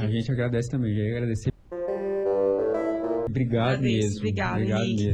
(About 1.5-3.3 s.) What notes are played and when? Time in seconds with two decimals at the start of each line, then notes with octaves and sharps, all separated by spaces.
1.71 F3
1.88 G3
2.25 G2
2.58 A2
2.74 E4
3.03 A#2